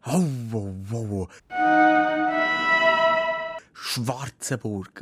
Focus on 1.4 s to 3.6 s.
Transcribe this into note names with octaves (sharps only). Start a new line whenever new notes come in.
D#4 F#5
E5 B5